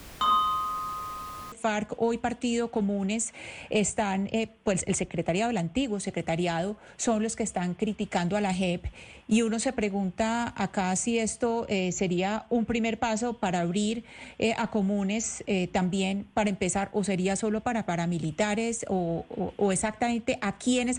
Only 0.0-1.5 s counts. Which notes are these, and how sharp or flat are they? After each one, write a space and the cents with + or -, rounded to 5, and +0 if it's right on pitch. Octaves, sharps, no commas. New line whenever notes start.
C6 +0 D#6 +5